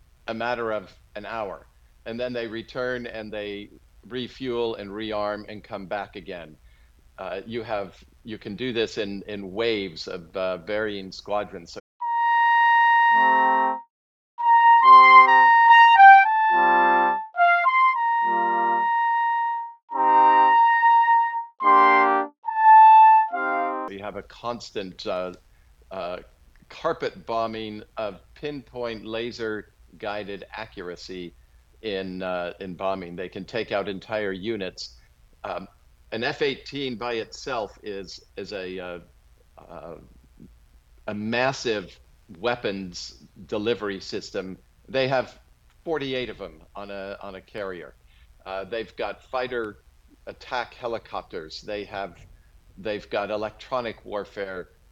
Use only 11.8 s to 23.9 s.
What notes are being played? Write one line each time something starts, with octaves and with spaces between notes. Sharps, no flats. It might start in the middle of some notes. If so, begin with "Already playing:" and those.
A#5
A3 C4 G4
A#5
C4 G4 C6
A#5
A#5
G5
A5
G3 C4 F4
F5
C6
A#5
G3 A#3 F4
C4 D#4 G4 A#5
A#3 D4 G4 C6
A5
C4 D#4 G4 F5